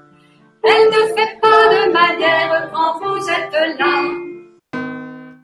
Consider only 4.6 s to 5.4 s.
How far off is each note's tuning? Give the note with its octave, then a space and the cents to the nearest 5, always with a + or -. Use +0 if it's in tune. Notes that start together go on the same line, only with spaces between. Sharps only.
D#3 +5 C4 -45